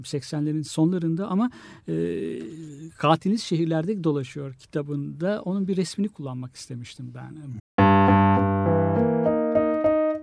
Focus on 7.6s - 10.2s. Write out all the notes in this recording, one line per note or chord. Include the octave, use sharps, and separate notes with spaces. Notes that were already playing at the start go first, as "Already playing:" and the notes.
G2
G2
G2
E3
A#3
D#4
D#4
D#4